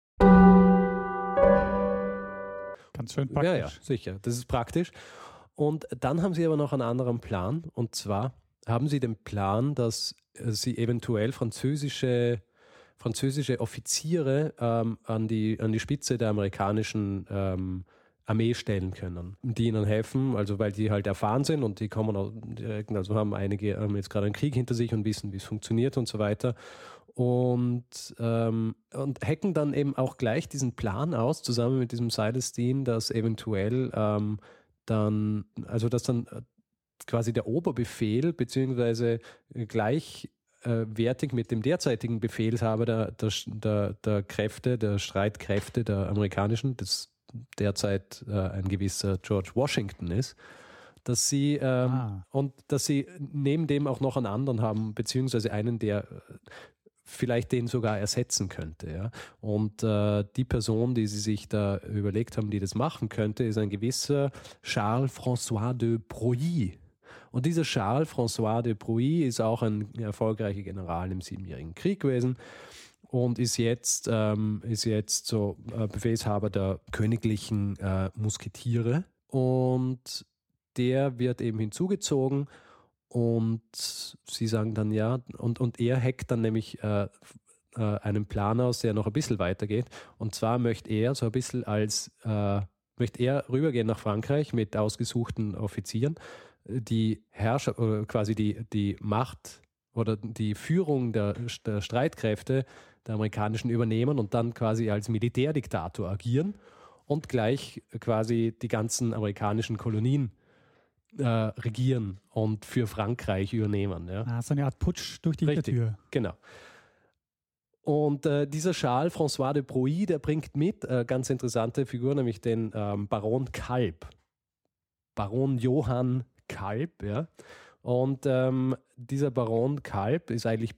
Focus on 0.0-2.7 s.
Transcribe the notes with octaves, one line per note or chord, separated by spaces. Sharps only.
F#3 G4 B4
C#5
G3 B4 D5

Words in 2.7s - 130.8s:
ganz schön praktisch. Ja, ja, sicher. Das ist praktisch. Und dann haben sie aber noch einen anderen Plan, und zwar haben sie den Plan, dass sie eventuell französische, französische Offiziere ähm, an, die, an die Spitze der amerikanischen ähm, Armee stellen können, die ihnen helfen, also weil die halt erfahren sind und die kommen auch direkt, also haben einige haben jetzt gerade einen Krieg hinter sich und wissen, wie es funktioniert und so weiter. Und, ähm, und hacken dann eben auch gleich diesen Plan aus, zusammen mit diesem Sidestein, dass eventuell ähm, dann, also dass dann quasi der Oberbefehl beziehungsweise gleich gleichwertig mit dem derzeitigen Befehlshaber der, der, der, der Kräfte, der Streitkräfte der amerikanischen, das derzeit äh, ein gewisser George Washington ist, dass sie ähm, ah. und dass sie neben dem auch noch einen anderen haben, beziehungsweise einen, der vielleicht den sogar ersetzen könnte. Ja? Und äh, die Person, die sie sich da überlegt haben, die das machen könnte, ist ein gewisser Charles-François de Broglie. Und dieser Charles-François de Broglie ist auch ein erfolgreicher General im Siebenjährigen Krieg gewesen und ist jetzt, ähm, ist jetzt so äh, Befehlshaber der königlichen äh, Musketiere. Und der wird eben hinzugezogen und sie sagen dann ja, und, und er hackt dann nämlich äh, äh, einen Plan aus, der noch ein bisschen weitergeht. Und zwar möchte er so ein bisschen als, äh, möchte er rübergehen nach Frankreich mit ausgesuchten Offizieren, die Herrscher, oder quasi die, die Macht oder die Führung der, der Streitkräfte der amerikanischen übernehmen und dann quasi als Militärdiktator agieren und gleich quasi die ganzen amerikanischen Kolonien äh, regieren und für Frankreich übernehmen. Ja. Ah, so eine Art Putsch durch die Richtig, Tür. Genau. Und äh, dieser Charles François de Broglie, der bringt mit, äh, ganz interessante Figur, nämlich den ähm, Baron Kalb. Baron Johann Kalb, ja. Und ähm, dieser Baron Kalb ist eigentlich